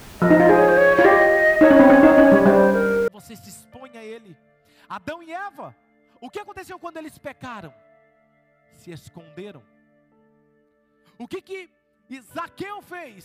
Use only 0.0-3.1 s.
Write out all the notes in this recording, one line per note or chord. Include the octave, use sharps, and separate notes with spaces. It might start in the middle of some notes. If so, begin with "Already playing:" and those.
F3 D#5
D#4
F4
G#4 C5
C#5
C5
C#5
F4 C#5
G4 D#5
D#4 C#5
C#4
C4 C#5
C#4
D#4
C#4
G3
G3 C5
A#4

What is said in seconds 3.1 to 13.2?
você se expõe a Ele. Adão e Eva, o que aconteceu quando eles pecaram? Se esconderam. O que que Zaqueu fez?